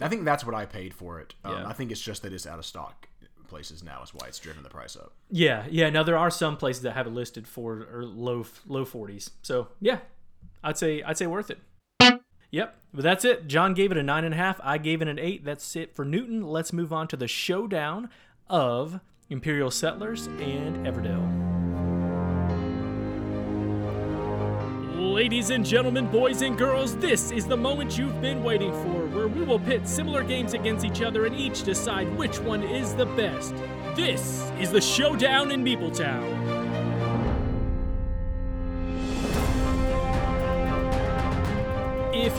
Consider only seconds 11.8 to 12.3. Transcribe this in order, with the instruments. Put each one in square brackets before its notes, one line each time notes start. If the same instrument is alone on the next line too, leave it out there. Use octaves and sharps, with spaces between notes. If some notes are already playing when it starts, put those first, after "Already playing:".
[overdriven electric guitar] B3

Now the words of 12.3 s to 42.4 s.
Yep, but that's it. John gave it a nine and a half. I gave it an eight. That's it for Newton. Let's move on to the showdown of Imperial Settlers and Everdell. Ladies and gentlemen, boys and girls, this is the moment you've been waiting for, where we will pit similar games against each other and each decide which one is the best. This is the showdown in Meepletown. If